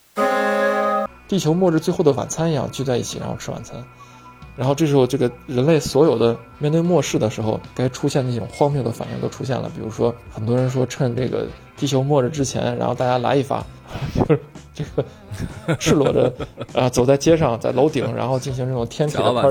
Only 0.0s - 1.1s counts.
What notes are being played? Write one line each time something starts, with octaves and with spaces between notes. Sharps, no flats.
G#3 C4 C#5 D#6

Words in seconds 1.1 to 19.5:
地球末日最后的晚餐一样聚在一起，然后吃晚餐。然后这时候，这个人类所有的面对末世的时候，该出现那种荒谬的反应都出现了。比如说，很多人说趁这个地球末日之前，然后大家来一发，就是这个赤裸着 啊走在街上，在楼顶，然后进行这种天体的 party。